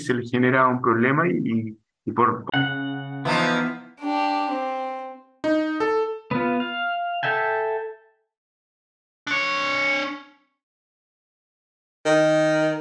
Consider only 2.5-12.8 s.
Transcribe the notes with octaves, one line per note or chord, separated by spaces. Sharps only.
C#3 F#5
E3 F3 B3 D#4 E4
D4 G4
C4
D#4
A4
B3 F4
F5
A4 E5 G5 G#5
D4 C#5
D#3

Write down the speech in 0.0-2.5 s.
se les genera un problema y, por,